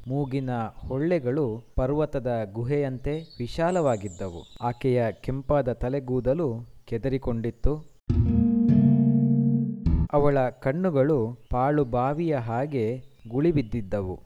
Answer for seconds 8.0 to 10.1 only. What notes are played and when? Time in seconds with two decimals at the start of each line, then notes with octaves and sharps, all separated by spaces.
8.10 E2 A#2
8.26 G#3 A#3
8.68 C#3 G3 A3 A#3
9.86 D1 E2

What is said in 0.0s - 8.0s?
ಮೂಗಿನ ಹೊಳ್ಳೆಗಳು ಪರ್ವತದ ಗುಹೆಯಂತೆ ವಿಶಾಲವಾಗಿದ್ದವು. ಆಕೆಯ ಕೆಂಪಾದ ತಲೆಗೂದಲು ಕೆದರಿಕೊಂಡಿತ್ತು.